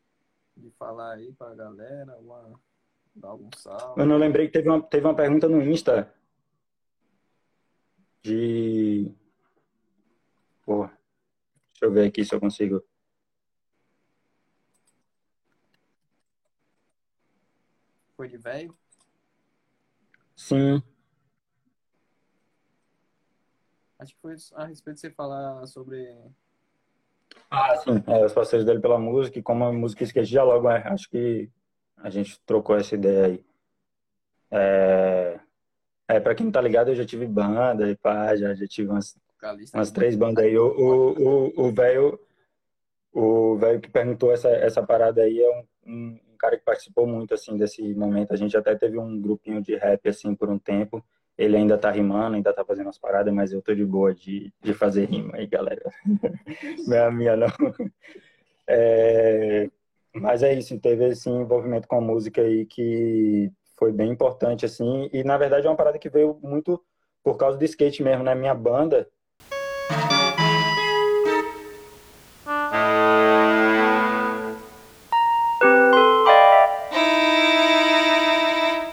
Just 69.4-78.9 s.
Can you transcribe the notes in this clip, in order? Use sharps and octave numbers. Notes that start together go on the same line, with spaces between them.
C#5
D3 A3 D#4
F#3 G#3 C#4 D6
D#3 G#3 B5
G#4
D#4 A4
D4
A2 D#5
B3
A#5
C4 G4 B4
A4 C6
D5 D#5 F5 G5 B5 D6
E5
D#4 E4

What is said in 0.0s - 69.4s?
de falar aí pra galera? Alguma, dar algum salve? Eu não lembrei que teve uma, teve uma pergunta no Insta de. Pô, deixa eu ver aqui se eu consigo. Foi de velho? Sim. Acho que foi a respeito de você falar sobre. Ah, sim. É, os parceiros dele pela música e como a música skate dialogam. É, acho que a gente trocou essa ideia aí. É, é pra quem não tá ligado, eu já tive banda e pá, já, já tive umas, umas três bandas aí. O velho o, o velho que perguntou essa, essa parada aí é um, um, um cara que participou muito, assim, desse momento. A gente até teve um grupinho de rap, assim, por um tempo. Ele ainda tá rimando, ainda tá fazendo as paradas, mas eu tô de boa de, de fazer rima aí, galera. não é a minha, não. É, mas é isso, teve esse envolvimento com a música aí que foi bem importante, assim, e na verdade é uma parada que veio muito por causa do skate mesmo, né? Minha banda,